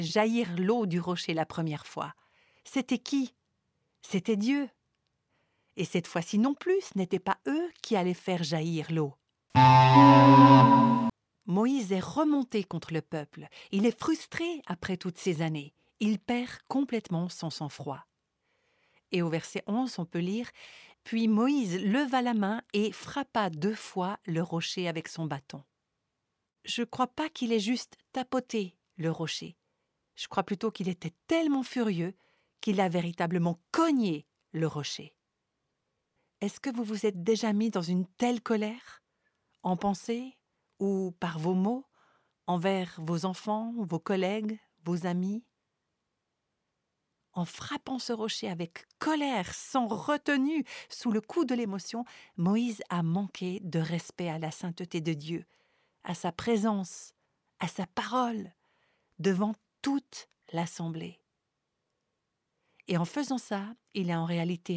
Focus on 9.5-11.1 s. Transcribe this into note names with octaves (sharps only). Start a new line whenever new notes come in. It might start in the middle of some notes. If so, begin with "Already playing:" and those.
C3 A5
C#4 B5
A#3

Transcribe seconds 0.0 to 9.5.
jaillir l'eau du rocher la première fois. C'était qui? C'était Dieu. Et cette fois-ci non plus, ce n'était pas eux qui allaient faire jaillir l'eau.